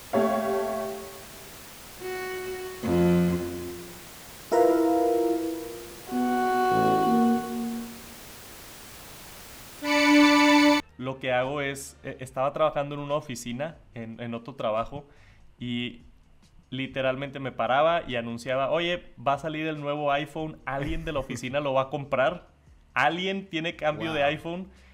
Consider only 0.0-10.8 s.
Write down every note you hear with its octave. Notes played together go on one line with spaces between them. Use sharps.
A3 G4 C#5 F5
F#4
F2
E4 F4 A#4 B4 F5
B3 F#4
A1
A#3
D4 A5 B5 D6 C#7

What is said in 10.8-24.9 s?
lo que hago es, eh, estaba trabajando en una oficina, en, en otro trabajo, y literalmente me paraba y anunciaba, oye, va a salir el nuevo iPhone, alguien de la oficina lo va a comprar, alguien tiene cambio de iPhone